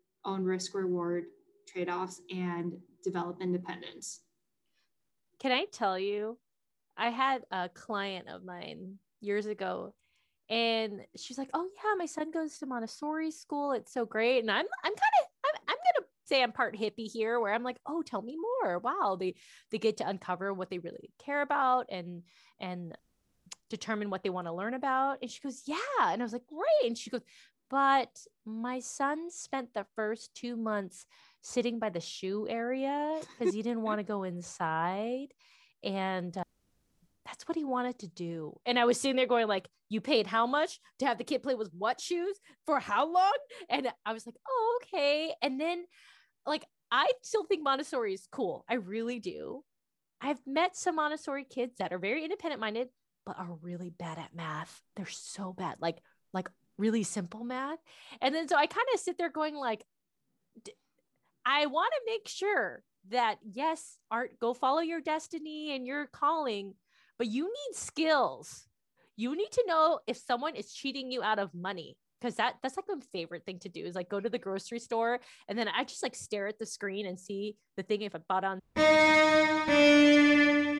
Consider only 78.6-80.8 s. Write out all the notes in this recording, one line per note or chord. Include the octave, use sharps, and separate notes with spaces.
D#4
D4